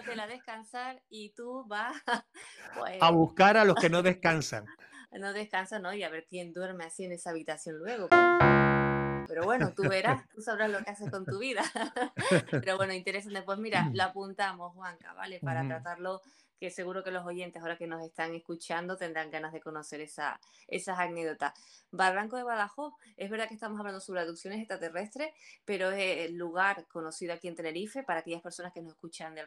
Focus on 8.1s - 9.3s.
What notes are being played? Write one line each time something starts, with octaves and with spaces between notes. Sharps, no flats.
F4
C#2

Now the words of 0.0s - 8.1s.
a descansar y tú vas pues... a buscar a los que no descansan no descansa, ¿no? Y a ver quién duerme así en esa habitación luego.